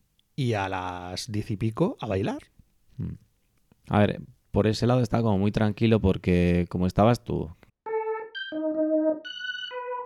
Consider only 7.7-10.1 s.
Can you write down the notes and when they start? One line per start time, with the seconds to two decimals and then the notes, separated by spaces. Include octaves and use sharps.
7.86 A4
8.35 G6
8.52 D#4
8.75 D#4
9.25 F#6
9.71 B4